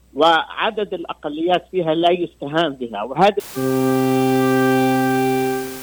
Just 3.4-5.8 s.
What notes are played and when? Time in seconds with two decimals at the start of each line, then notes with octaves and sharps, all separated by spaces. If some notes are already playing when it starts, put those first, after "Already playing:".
3.57 C3 G4